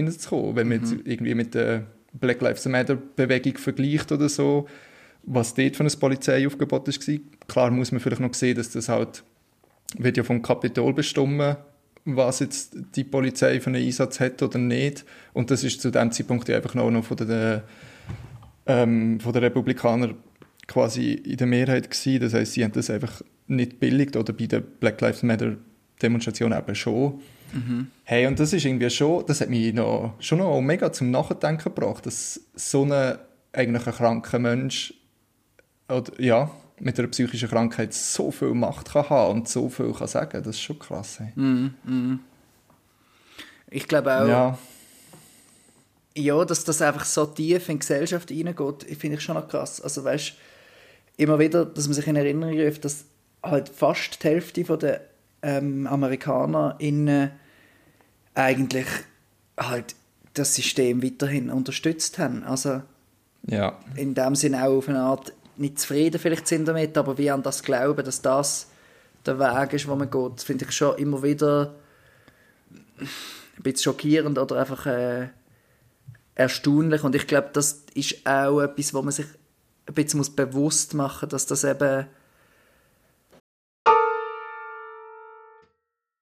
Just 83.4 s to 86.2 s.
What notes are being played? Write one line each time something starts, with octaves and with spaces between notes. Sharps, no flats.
A4 A#4 A5 D6 D#6 F6